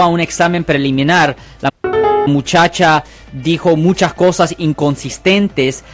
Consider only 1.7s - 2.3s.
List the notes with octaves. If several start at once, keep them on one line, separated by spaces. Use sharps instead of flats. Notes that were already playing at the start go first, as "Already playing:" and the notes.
F#4
A4
G#4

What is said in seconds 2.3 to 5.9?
muchacha dijo muchas cosas inconsistentes,